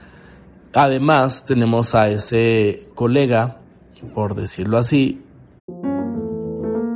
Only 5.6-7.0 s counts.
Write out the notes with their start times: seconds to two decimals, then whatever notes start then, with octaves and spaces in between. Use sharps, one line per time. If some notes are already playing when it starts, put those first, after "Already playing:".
5.68 F3
5.83 G2 C#4
5.98 F3 A#3
6.13 E2 A3
6.29 E2
6.43 E2
6.59 E2 A3
6.74 A#3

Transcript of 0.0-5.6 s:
Además, tenemos a ese colega, por decirlo así,